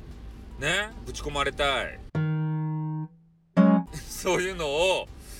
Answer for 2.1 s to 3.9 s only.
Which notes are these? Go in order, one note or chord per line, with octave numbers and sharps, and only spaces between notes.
D#3
F#3 G#3 C#4 G#5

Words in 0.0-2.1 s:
ね、ぶち込まれたい。